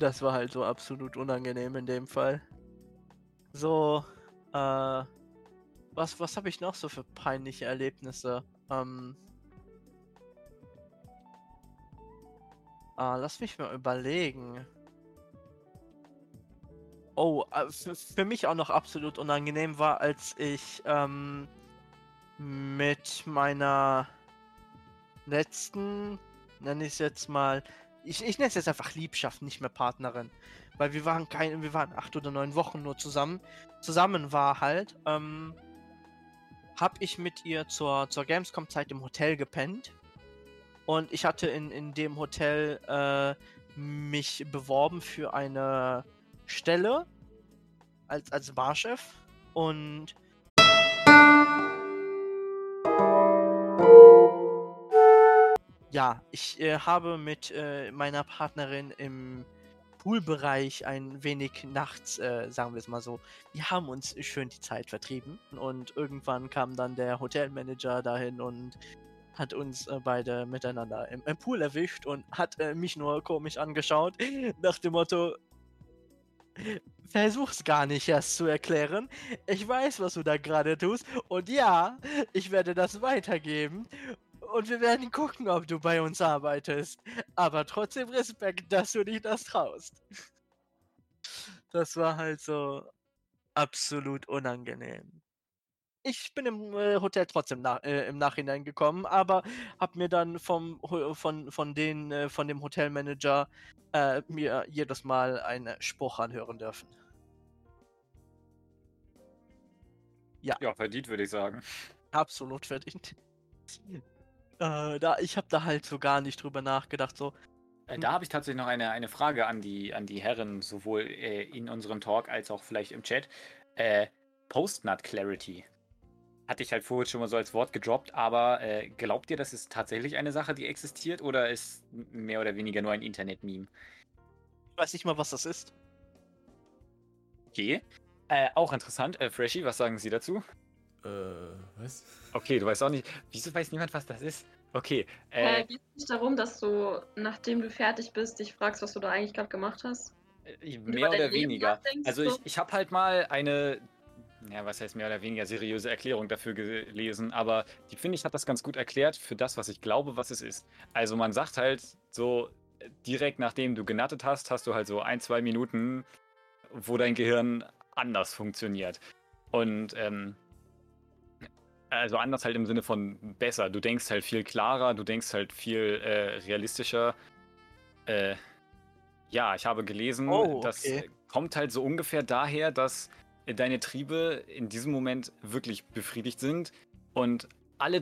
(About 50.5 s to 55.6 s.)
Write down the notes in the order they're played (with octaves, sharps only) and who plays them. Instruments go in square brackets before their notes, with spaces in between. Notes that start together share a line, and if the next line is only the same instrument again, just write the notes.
[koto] E5
D4
[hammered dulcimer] G4
E4 G4 G#4 D#5
G3
F3 A#4 B5
[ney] A4 [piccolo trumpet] F#5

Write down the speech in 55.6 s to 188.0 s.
ja, ich äh, habe mit äh, meiner Partnerin im Poolbereich ein wenig nachts, äh, sagen wir es mal so, wir haben uns schön die Zeit vertrieben. Und irgendwann kam dann der Hotelmanager dahin und hat uns äh, beide miteinander im, im, Pool erwischt und hat äh, mich nur komisch angeschaut, nach dem Motto, versuch's gar nicht erst zu erklären. Ich weiß, was du da gerade tust. Und ja, ich werde das weitergeben. Und wir werden gucken, ob du bei uns arbeitest. Aber trotzdem Respekt, dass du dich das traust. Das war halt so absolut unangenehm. Ich bin im äh, Hotel trotzdem nach, äh, im Nachhinein gekommen, aber habe mir dann vom von von den äh, von dem Hotelmanager äh, mir jedes Mal einen Spruch anhören dürfen. Ja. Ja, verdient würde ich sagen. Absolut verdient. Äh, da, ich habe da halt so gar nicht drüber nachgedacht. So. Äh, da habe ich tatsächlich noch eine, eine Frage an die, an die Herren, sowohl äh, in unserem Talk als auch vielleicht im Chat. Äh, Post-Nut Clarity hatte ich halt vorher schon mal so als Wort gedroppt, aber äh, glaubt ihr, das ist tatsächlich eine Sache, die existiert oder ist mehr oder weniger nur ein Internet-Meme? Ich weiß nicht mal, was das ist. Okay. Äh, auch interessant. Äh, Freshy, was sagen Sie dazu? Äh, was? Okay, du weißt auch nicht. Wieso weiß niemand, was das ist? Okay. Äh, äh geht es nicht darum, dass du, nachdem du fertig bist, dich fragst, was du da eigentlich gerade gemacht hast? Mehr oder weniger. Also ich, ich habe halt mal eine ja, was heißt mehr oder weniger seriöse Erklärung dafür gelesen, aber die finde ich hat das ganz gut erklärt für das, was ich glaube, was es ist. Also man sagt halt so direkt nachdem du genattet hast, hast du halt so ein, zwei Minuten, wo dein Gehirn anders funktioniert. Und ähm, also anders halt im Sinne von besser. Du denkst halt viel klarer, du denkst halt viel äh, realistischer. Äh, ja, ich habe gelesen, oh, okay. das kommt halt so ungefähr daher, dass deine Triebe in diesem Moment wirklich befriedigt sind und alle